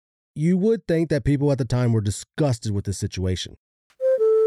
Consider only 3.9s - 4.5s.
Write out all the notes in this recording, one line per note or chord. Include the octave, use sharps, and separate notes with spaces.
C5
A4